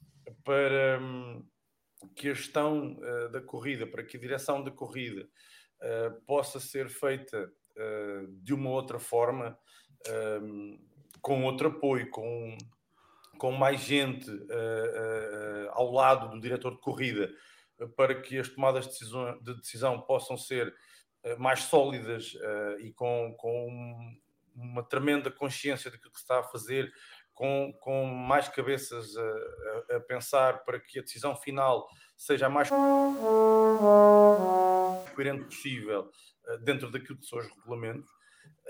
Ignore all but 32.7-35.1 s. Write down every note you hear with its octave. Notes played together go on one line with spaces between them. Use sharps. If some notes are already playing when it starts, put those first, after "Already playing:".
Already playing: C#4
A3
G#3
F#3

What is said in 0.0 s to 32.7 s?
para um, que a gestão uh, da corrida, para que a direção da corrida uh, possa ser feita uh, de uma outra forma, um, com outro apoio, com, com mais gente ao lado do diretor de corrida, para que as tomadas de decisão, de decisão possam ser eh, mais sólidas uh, e com, com uma tremenda consciência do que está a fazer, com, com mais cabeças a, a, pensar para que a decisão final seja a mais